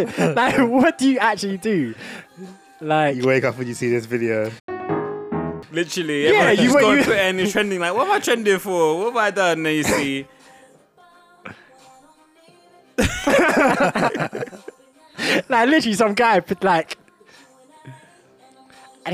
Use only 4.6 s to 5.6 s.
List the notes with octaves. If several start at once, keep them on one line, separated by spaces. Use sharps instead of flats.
F#4
F#4
G#1 G#2 D#3 G#3 G#4
E2 D#3 G#3